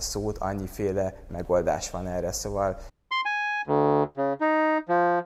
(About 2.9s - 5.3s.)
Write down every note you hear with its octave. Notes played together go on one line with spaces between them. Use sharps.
C6
G#5
D2
C#3
D#4
F3